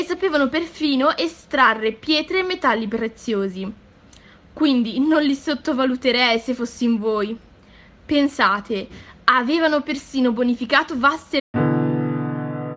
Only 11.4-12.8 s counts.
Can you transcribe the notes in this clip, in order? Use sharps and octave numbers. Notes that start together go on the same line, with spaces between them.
B2 D3 E3